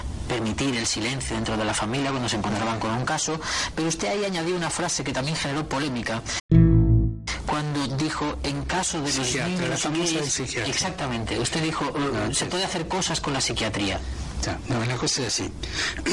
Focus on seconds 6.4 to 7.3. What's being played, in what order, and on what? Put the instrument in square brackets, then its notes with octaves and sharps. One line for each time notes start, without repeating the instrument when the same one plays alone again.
[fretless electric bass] A1 A#2 E3